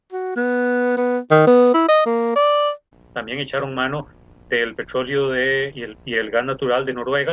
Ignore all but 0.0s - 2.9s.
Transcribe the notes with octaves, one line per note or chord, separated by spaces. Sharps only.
F#4
B3
B3
D#3
B3
E4
D#5
A#3
D5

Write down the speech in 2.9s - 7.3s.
también echaron mano del petróleo de, y, el, y el gas natural de Noruega.